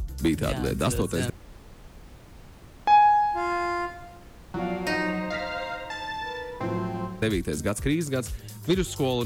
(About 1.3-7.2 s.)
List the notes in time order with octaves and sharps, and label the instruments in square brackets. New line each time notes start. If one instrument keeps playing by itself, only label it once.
[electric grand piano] G#5
[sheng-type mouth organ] F4
[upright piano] E2 F3 [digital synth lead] F#3 [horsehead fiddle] D5 F5
[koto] D#4 [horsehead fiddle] C5 A#5
[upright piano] D#5 A#6 B6 [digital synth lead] F5
[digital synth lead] A5
[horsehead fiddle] A#4 B4
[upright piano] A2 F3 [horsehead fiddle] F#3 [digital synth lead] C4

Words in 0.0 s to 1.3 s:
bija tāda lieta, atceros, 8. jā.